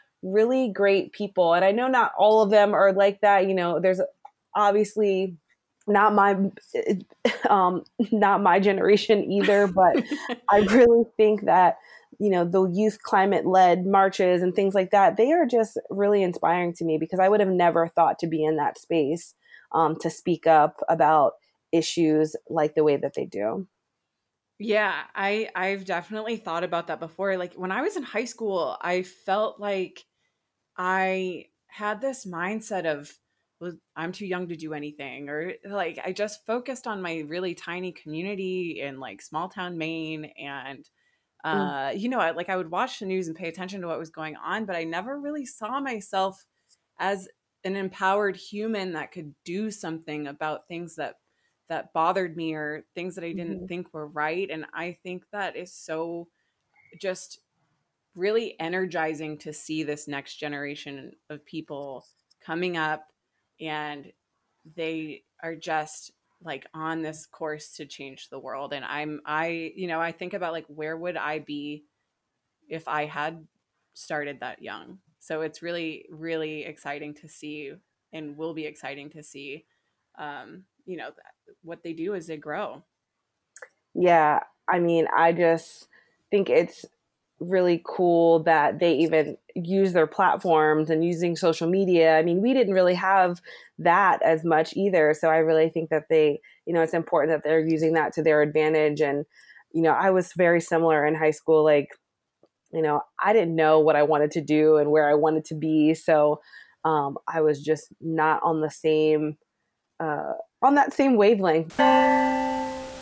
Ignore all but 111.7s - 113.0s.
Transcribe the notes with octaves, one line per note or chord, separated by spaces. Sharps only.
C4 C5 D5 A5 B6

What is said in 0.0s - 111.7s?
really great people. And i know not all of them are like that you know there's obviously not my um not my generation either but i really think that you know the youth climate led marches and things like that they are just really inspiring to me because i would have never thought to be in that space um, to speak up about issues like the way that they do. Yeah i i've definitely thought about that before. Like when i was in high school i felt like i had this mindset of well, i'm too young to do anything or like i just focused on my really tiny community in like small town maine and Mm. uh, you know, I, like I would watch the news and pay attention to what was going on, but I never really saw myself as an empowered human that could do something about things that that bothered me or things that I didn't mm-hmm. think were right. And I think that is so just really energizing to see this next generation of people coming up and they are just like on this course to change the world and i'm i you know i think about like where would i be if i had started that young? So it's really really exciting to see and will be exciting to see um you know what they do as they grow. Yeah i mean i just think it's really cool that they even use their platforms and using social media. I mean, we didn't really have that as much either. So I really think that they, you know, it's important that they're using that to their advantage. And, you know, I was very similar in high school. Like, you know, I didn't know what I wanted to do and where I wanted to be. So um, I was just not on the same uh, on that same wavelength.